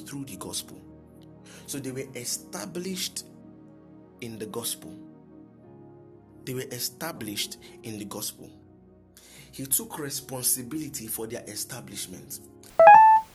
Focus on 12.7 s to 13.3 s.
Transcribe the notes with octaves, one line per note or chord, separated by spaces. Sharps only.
E5
G#5
A5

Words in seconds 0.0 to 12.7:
through the gospel. So they were established in the gospel. They were established in the gospel. He took responsibility for their establishment